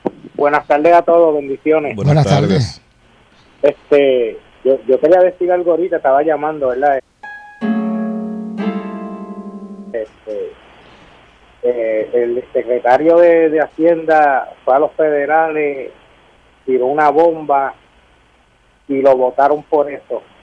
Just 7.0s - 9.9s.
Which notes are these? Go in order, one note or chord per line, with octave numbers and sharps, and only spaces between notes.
G#5
F#3 A3 A#3 C#4 G#4
G3 G#3 E4 F4 A4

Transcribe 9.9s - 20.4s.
Este, eh, el secretario de, de Hacienda fue a los federales, tiró una bomba y lo votaron por eso.